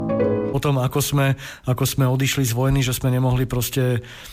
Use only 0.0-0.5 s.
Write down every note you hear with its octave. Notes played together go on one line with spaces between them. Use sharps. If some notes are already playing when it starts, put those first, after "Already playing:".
Already playing: A1
C#5
G#2 B4